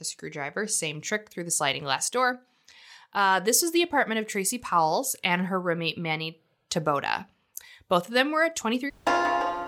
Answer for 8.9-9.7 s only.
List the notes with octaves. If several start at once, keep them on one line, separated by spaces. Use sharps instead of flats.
C#3 F4
C#3
F3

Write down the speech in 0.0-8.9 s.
screwdriver. Same trick through the sliding glass door. Uh, this was the apartment of Tracy Powell's and her roommate Manny Taboada. Both of them were 23